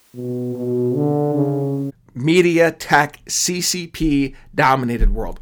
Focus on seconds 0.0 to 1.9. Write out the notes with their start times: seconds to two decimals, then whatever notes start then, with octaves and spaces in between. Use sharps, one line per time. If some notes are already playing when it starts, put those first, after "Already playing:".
0.15 B2
0.56 B2
0.95 D3
1.35 C#3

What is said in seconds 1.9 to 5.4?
media tech CCP dominated world.